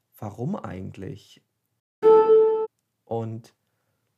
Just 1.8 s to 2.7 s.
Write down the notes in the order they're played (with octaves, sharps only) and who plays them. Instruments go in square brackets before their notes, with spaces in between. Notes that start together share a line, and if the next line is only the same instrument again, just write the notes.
[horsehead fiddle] A4